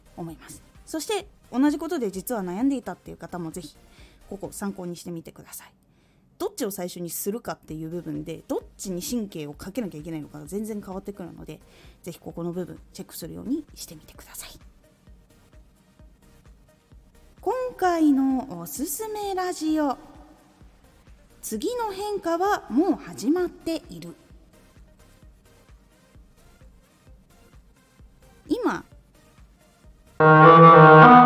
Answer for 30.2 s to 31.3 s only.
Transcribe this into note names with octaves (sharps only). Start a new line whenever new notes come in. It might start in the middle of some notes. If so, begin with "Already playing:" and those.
Already playing: D#3
E3
E3
D#3
D#3
B3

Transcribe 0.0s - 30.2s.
思います。そして同じことで実は悩んでいたっていう方もぜひここ参考にしてみてください。どっちを最初にするかっていう部分でどっちに神経をかけなきゃいけないのかが全然変わってくるのでぜひここの部分チェックするようにしてみてください。今回のおすすめラジオ次の変化はもう始まっている。今